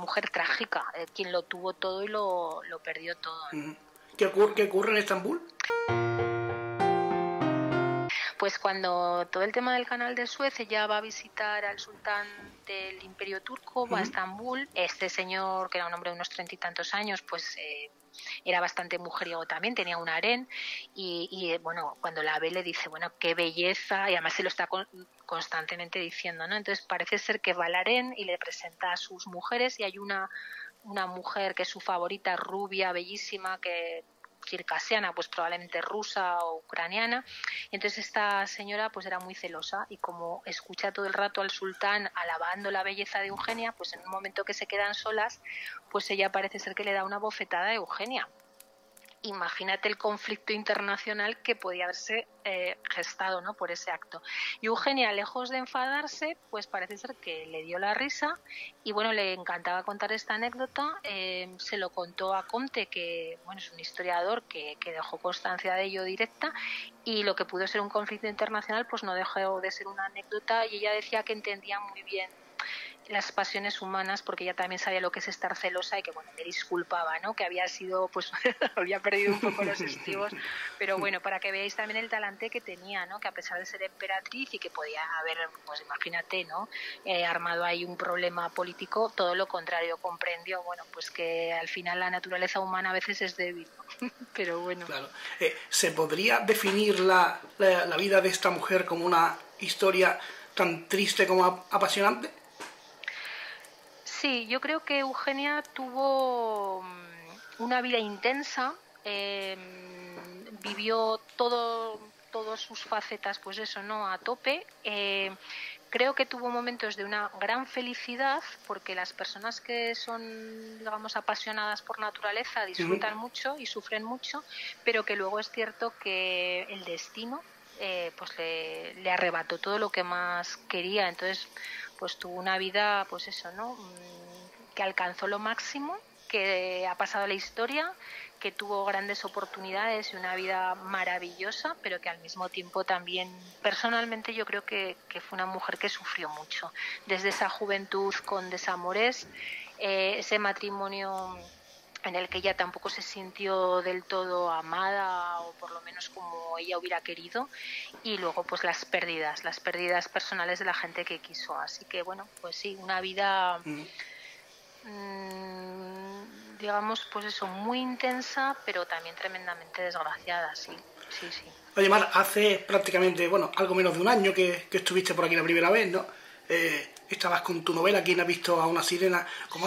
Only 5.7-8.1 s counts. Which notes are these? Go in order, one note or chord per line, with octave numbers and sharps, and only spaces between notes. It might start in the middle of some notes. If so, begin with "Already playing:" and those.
Already playing: A#4
A#2
A#2
A#2
F3 G4
F3
C3 D#4
C3 F4